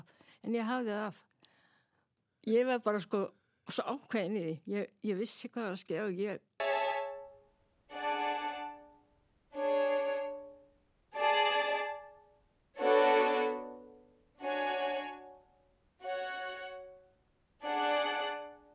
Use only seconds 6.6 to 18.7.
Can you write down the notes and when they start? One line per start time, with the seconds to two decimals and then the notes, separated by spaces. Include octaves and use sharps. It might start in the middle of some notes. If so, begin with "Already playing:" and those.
Already playing: G#4 C#5 E5 A5
7.92 D4 G#4 D5 F#5 A5
9.54 D4 G#4 C#5
11.16 G#4 D5 A5
12.79 B3 D4 F#4 A4 C#5
14.41 D4 F#4 C#5 G#5
16.02 F#4 C#5 F#5
17.65 D4 G#4 D5 F#5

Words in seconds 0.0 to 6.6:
af en ég hafði það af. Ég var bara sko svo ákveðin í því. Ég, ég vissi hvað var að skilja og ég